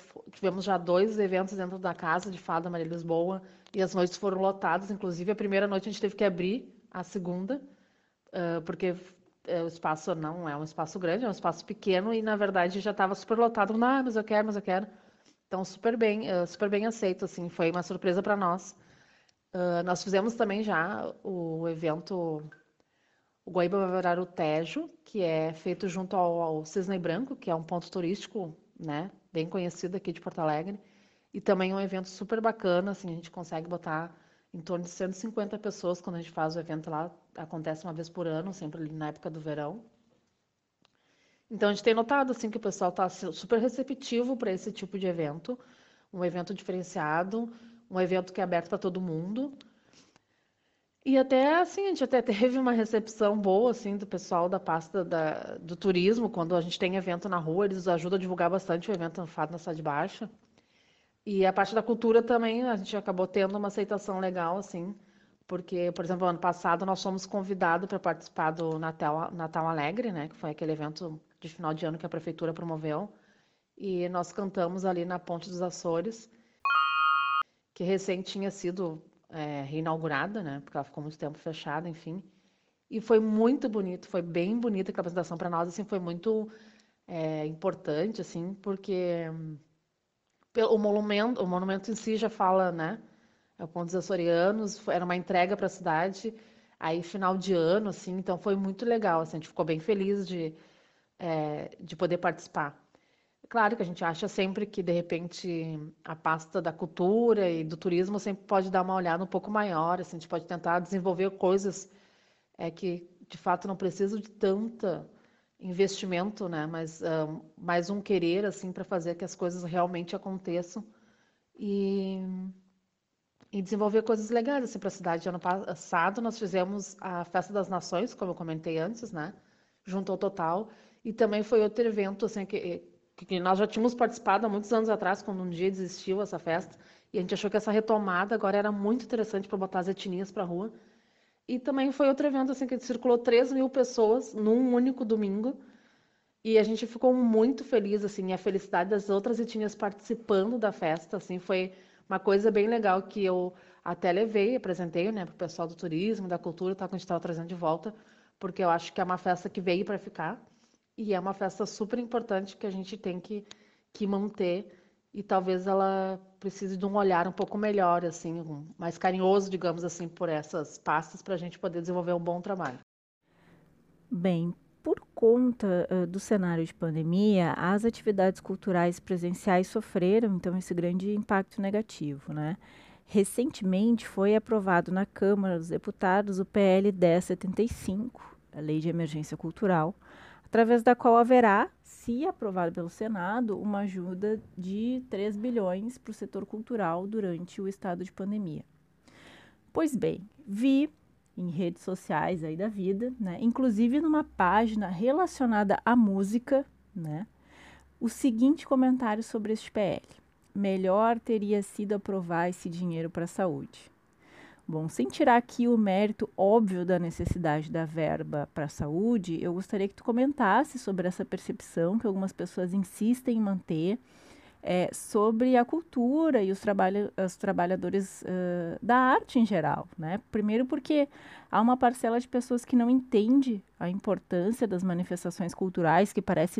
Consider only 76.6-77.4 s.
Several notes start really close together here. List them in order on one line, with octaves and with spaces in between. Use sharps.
C#6 F6 D#6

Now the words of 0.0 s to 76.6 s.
tivemos já dois eventos dentro da casa de Fada Maria Lisboa e as noites foram lotadas. Inclusive, a primeira noite a gente teve que abrir a segunda, uh, porque o espaço não é um espaço grande, é um espaço pequeno e na verdade já estava super lotado. Ah, mas eu quero, mas eu quero. Então, super bem, super bem aceito, assim, foi uma surpresa para nós. nós fizemos também já o evento o Guaíba vai virar o Tejo, que é feito junto ao, ao Cisne Branco, que é um ponto turístico, né, bem conhecido aqui de Porto Alegre, e também um evento super bacana, assim, a gente consegue botar em torno de 150 pessoas quando a gente faz o evento lá, acontece uma vez por ano, sempre na época do verão. Então a gente tem notado assim que o pessoal está super receptivo para esse tipo de evento, um evento diferenciado, um evento que é aberto para todo mundo. E até assim, a gente até teve uma recepção boa assim do pessoal da pasta da, do turismo, quando a gente tem evento na rua, eles ajudam a divulgar bastante o evento Fado na Cidade Baixa. E a parte da cultura também, a gente acabou tendo uma aceitação legal, assim, porque, por exemplo, ano passado nós fomos convidados para participar do Natal, Natal Alegre, né, que foi aquele evento de final de ano que a prefeitura promoveu, e nós cantamos ali na Ponte dos Açores,